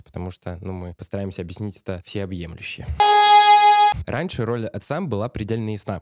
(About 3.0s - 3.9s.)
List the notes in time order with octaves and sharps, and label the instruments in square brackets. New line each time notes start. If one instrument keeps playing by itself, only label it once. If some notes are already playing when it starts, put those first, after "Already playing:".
Already playing: [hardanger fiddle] G#4